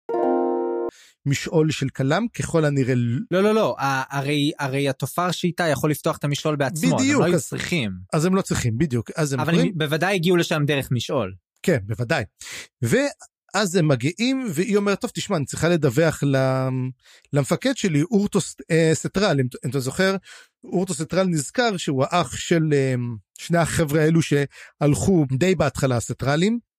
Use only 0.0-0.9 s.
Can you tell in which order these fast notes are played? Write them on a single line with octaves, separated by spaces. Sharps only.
A#4 F4 D#4 C4